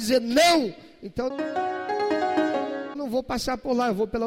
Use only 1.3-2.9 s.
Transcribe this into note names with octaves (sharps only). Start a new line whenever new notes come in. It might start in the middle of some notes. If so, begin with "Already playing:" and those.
Already playing: C#4
D#4
F#4
G#4
G#4
D#4
F#4
D#4
C#4